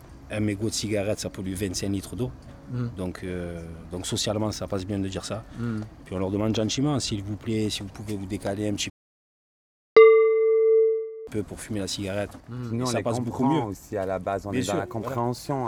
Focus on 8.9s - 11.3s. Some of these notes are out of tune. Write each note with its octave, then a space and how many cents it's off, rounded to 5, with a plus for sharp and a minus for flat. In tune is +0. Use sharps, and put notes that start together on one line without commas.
A4 +20